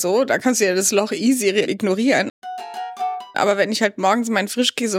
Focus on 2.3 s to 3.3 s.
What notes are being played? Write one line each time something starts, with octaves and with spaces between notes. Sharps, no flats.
F#5
F4 A4 A#4 G#5
A#4 F#5 G#5
A4 F#5 G5 D6
B5